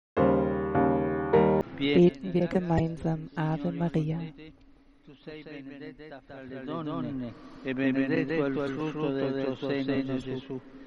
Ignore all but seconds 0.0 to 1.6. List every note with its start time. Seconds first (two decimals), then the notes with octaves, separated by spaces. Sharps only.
0.17 D#2 C#3 G3 C5
0.75 D#2 C#3 G3
1.33 D#2 D#3 G3 A#4